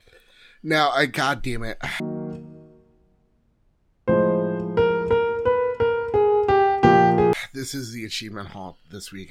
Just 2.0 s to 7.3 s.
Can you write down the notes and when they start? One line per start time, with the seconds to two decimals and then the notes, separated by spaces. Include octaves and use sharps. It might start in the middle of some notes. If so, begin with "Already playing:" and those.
Already playing: D#3 F#3 A#3
4.08 A2 F3 G#3 C5
4.77 A#4
5.11 A#4
5.45 B4
5.80 A#4
6.14 G#4
6.48 G4
6.83 A#2 F3 A#3 G4
7.18 G#4